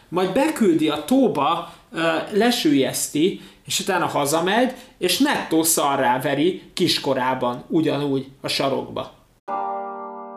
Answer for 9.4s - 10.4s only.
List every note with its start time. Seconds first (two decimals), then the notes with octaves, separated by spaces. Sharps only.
9.48 G3 A#3 D4 F5